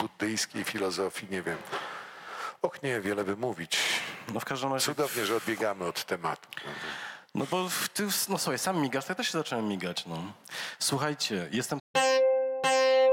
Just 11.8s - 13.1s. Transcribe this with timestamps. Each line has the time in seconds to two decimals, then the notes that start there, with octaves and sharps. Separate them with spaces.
11.95 C4
12.64 C4